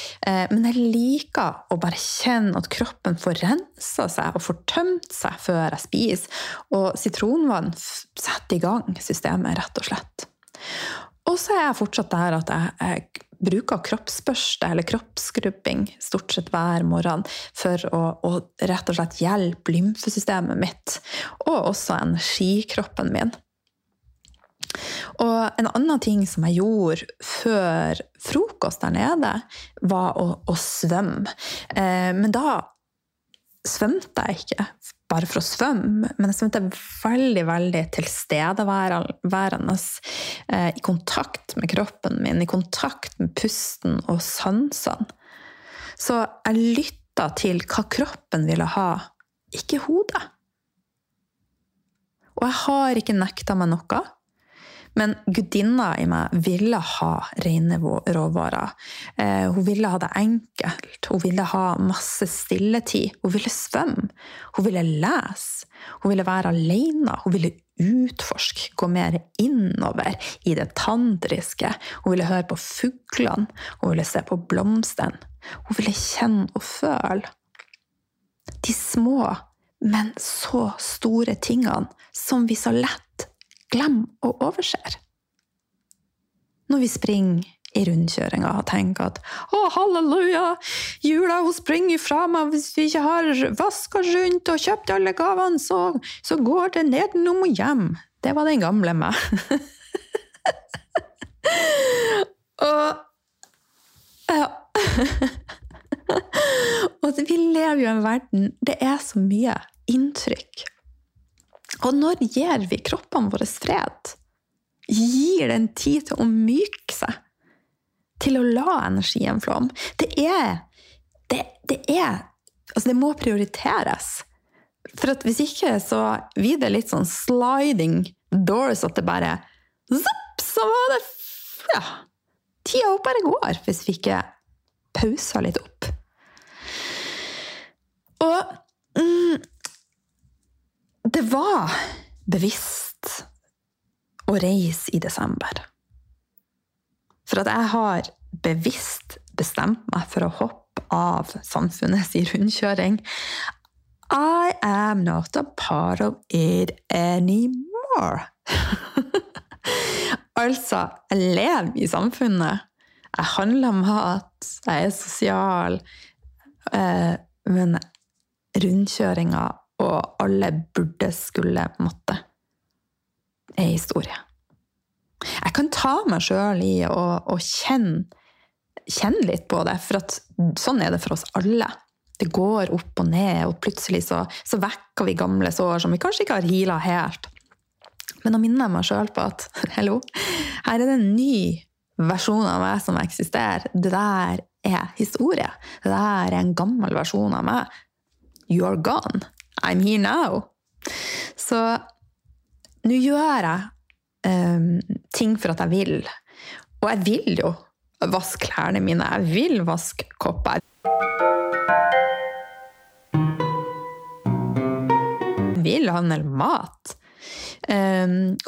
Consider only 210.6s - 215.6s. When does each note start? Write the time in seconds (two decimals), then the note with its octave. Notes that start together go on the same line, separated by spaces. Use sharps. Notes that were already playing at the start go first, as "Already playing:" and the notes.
210.85 A#4 E5 G5
211.00 D#6 F#6 C#7 D7
211.19 F4 C5 D#5 A5 E6 F6
211.52 E6 F#6 A#6 C#7
211.68 D#5 F5 A5 C6 F#6 G#6
211.92 C5 G5 G6 A#6 C7 G7
213.14 D#3
213.40 B4
214.26 B1
214.56 C3
214.90 A#4
215.21 F#4
215.37 G2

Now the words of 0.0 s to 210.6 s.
Eh, men jeg liker å bare kjenne at kroppen får rensa seg og får tømt seg før jeg spiser. Og sitronvann setter i gang systemet, rett og slett. Og så er jeg fortsatt der at jeg, jeg bruker kroppsbørste eller kroppsskrubbing stort sett hver morgen for å, å rett og slett hjelpe lymfesystemet mitt, og også energikroppen min. Og en annen ting som jeg gjorde før frokost der nede, var å, å svømme. Eh, men da svømte jeg ikke bare for å svømme, men jeg svømte veldig veldig tilstedeværende. Eh, I kontakt med kroppen min, i kontakt med pusten og sansene. Så jeg lytta til hva kroppen ville ha, ikke hodet. Og jeg har ikke nekta meg noe. Men gudinna i meg ville ha rene råvarer. Eh, hun ville ha det enkelt. Hun ville ha masse stilletid. Hun ville svømme. Hun ville lese. Hun ville være alene. Hun ville utforske, gå mer innover i det tantriske. Hun ville høre på fuglene. Hun ville se på blomstene. Hun ville kjenne og føle. De små, men så store tingene som vi så lett glemmer og overser. Når vi springer i rundkjøringa og tenker at å, halleluja, jula hun springer fra meg hvis vi ikke har vaska rundt og kjøpt alle gavene, så, så går det nedenom og hjem. Det var den gamle meg. og ja. og vi lever jo i en verden Det er så mye inntrykk. Og når gir vi kroppene våre fred? Gir den tid til å myke seg? Til å la energien flom? Det er Det, det er Altså, det må prioriteres. For at hvis ikke, så blir det litt sånn sliding doors, at det bare Zopp, så var det Ja. Tida bare går, hvis vi ikke pauser litt opp. Og mm, det var bevisst å reise i desember. For at jeg har bevisst bestemt meg for å hoppe av samfunnets rundkjøring. I am not a part of it anymore. altså, jeg lever i samfunnet. Jeg handler mat, jeg er sosial. Eh, men rundkjøringa og alle burde, skulle, måtte, er historie. Jeg kan ta meg sjøl i å, å kjenne, kjenne, litt på det, for at sånn er det for oss alle. Det går opp og ned, og plutselig så, så vekker vi gamle sår som vi kanskje ikke har heala helt. Men da minner jeg meg sjøl på at hello, her er det en ny versjon av meg som eksisterer. Det der er historie. Det der er en gammel versjon av meg. You're gone. I'm here now. Så nå gjør jeg um, ting for at jeg vil. Og jeg vil jo vaske klærne mine, jeg vil vaske kopper,